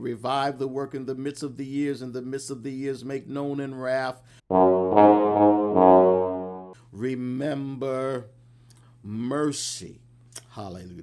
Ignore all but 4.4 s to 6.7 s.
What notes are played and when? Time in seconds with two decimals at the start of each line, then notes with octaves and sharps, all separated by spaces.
4.50 F#2
4.91 G#2
5.32 G#2
5.73 F#2